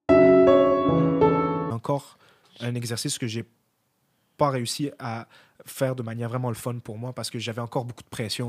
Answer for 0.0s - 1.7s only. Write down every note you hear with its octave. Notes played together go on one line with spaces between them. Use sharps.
C#3 F#3 E5
C#5
C#3 E3
A4